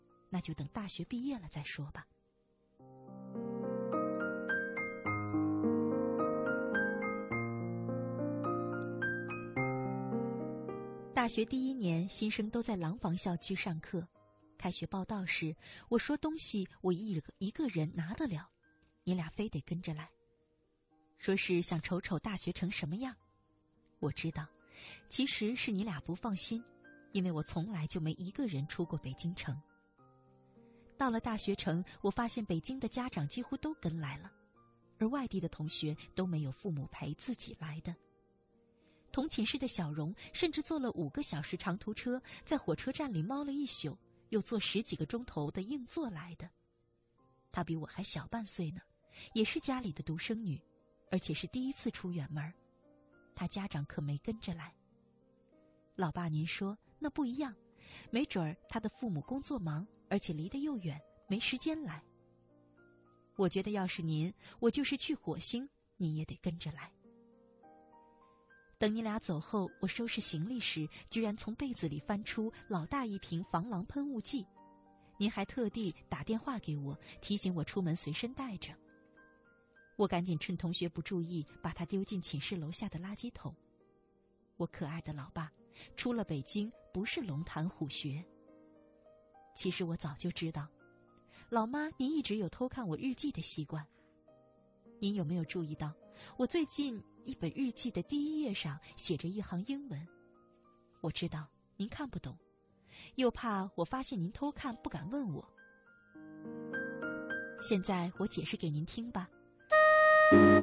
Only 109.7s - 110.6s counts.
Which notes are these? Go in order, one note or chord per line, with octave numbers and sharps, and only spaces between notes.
D#5
G2 G#3 F4